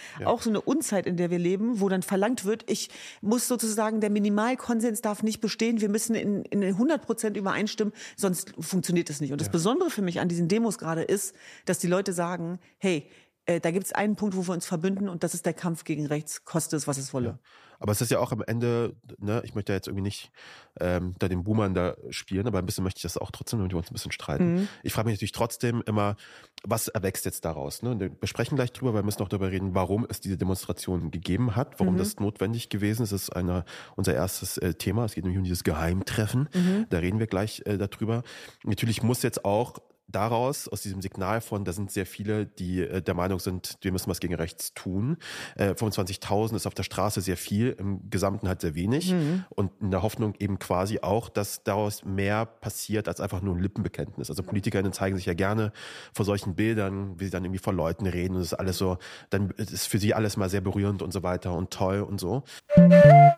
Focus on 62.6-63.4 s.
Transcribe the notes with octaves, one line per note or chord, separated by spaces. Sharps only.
D5
F3
D5
D3
F5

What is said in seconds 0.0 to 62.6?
ja. auch so eine Unzeit, in der wir leben, wo dann verlangt wird, ich muss sozusagen, der Minimalkonsens darf nicht bestehen, wir müssen in, in 100 Prozent übereinstimmen, sonst funktioniert das nicht. Und das ja. Besondere für mich an diesen Demos gerade ist, dass die Leute sagen, hey, äh, da gibt es einen Punkt, wo wir uns verbünden und das ist der Kampf gegen rechts, koste es, was es wolle. Ja. Aber es ist ja auch am Ende, ne, ich möchte ja jetzt irgendwie nicht ähm, da den Boomern da spielen, aber ein bisschen möchte ich das auch trotzdem, damit wir uns ein bisschen streiten. Mhm. Ich frage mich natürlich trotzdem immer, was erwächst jetzt daraus? Ne? Wir sprechen gleich drüber, weil wir müssen noch darüber reden, warum es diese Demonstration gegeben hat, warum mhm. das notwendig gewesen ist. Das ist einer, unser erstes äh, Thema. Es geht nämlich um dieses Geheimtreffen. Mhm. Da reden wir gleich äh, darüber. Natürlich muss jetzt auch daraus, aus diesem Signal von, da sind sehr viele, die äh, der Meinung sind, wir müssen was gegen rechts tun. Äh, 25.000 ist auf der Straße sehr viel, im Gesamten halt sehr wenig. Mhm. Und in der Hoffnung eben quasi auch, dass daraus mehr passiert als einfach nur ein Lippenbekenntnis. Also PolitikerInnen zeigen sich ja gerne vor solchen Bildern, wie sie dann irgendwie vor Leuten reden und es ist alles so, dann ist für sie alles mal sehr berührend und so weiter und toll und so.